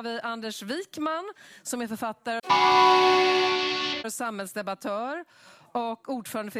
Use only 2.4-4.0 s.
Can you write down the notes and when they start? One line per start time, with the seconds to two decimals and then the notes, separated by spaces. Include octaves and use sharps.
2.50 D4 F#4 C#5 G#5 B5 D6